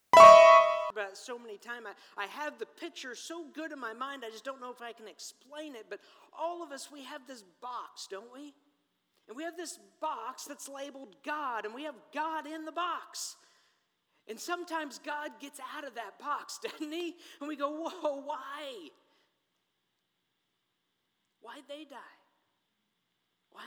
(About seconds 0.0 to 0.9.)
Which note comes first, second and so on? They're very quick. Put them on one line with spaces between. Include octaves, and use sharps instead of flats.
B5 E5 C#6 D#5